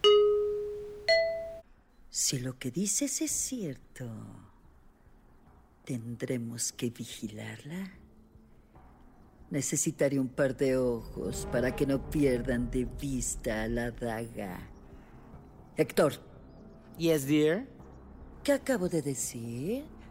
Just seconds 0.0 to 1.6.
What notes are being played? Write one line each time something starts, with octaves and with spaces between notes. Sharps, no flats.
G#4
E5